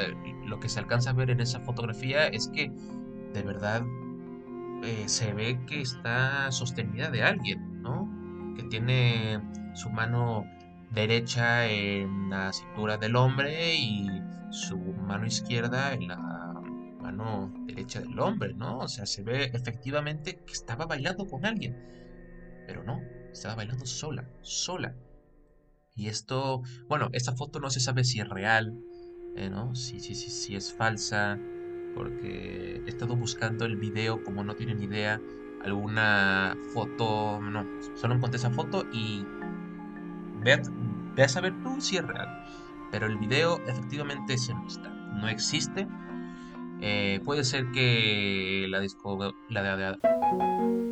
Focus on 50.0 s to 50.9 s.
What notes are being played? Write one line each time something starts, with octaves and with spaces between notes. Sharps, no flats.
B3 E5
G#5
F#3
G#5
A#3